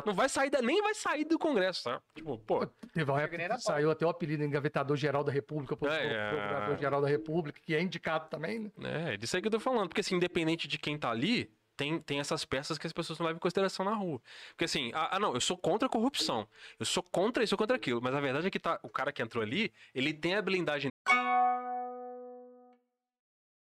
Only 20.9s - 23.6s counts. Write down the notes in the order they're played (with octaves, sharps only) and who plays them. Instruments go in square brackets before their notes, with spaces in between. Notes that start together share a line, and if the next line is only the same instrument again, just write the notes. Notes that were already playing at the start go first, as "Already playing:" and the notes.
[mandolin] B3 F#5 C#6 F#6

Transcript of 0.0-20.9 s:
Não vai sair, da, nem vai sair do Congresso, tá? Tipo, pô. Teve uma época que saiu até o apelido Engavetador Geral da República, é, Procurador Geral da República, que é indicado também, né? É, disso aí que eu tô falando. Porque assim, independente de quem tá ali, tem, tem essas peças que as pessoas não levam em consideração na rua. Porque assim, ah, ah, não, eu sou contra a corrupção. Eu sou contra isso, eu sou contra aquilo. Mas a verdade é que tá, o cara que entrou ali, ele tem a blindagem